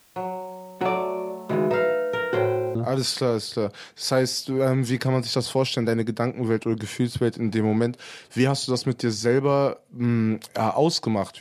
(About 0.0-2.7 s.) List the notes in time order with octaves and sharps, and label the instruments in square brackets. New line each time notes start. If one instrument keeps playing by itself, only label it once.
[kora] F#3
[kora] F#3 A3 [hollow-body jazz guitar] F#4 D5
[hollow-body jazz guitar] C#2 D#3 G#3 [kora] E3 [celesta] F#4 E5
[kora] D#4 F5 [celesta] B4 [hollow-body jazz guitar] E5
[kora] A#4
[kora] A2 C5 G5 [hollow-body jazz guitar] F#4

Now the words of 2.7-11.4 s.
Ne? Alles klar, alles klar. Das heißt, ähm, wie kann man sich das vorstellen, deine Gedankenwelt oder Gefühlswelt in dem Moment? Wie hast du das mit dir selber mh, hm, ja, ausgemacht?